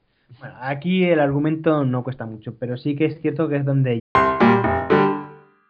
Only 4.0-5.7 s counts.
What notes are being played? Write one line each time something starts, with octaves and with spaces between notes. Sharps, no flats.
C2 C6
A#2 G3
F1
D3 G3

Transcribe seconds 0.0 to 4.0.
Bueno, aquí el argumento no cuesta mucho, pero sí que es cierto que es donde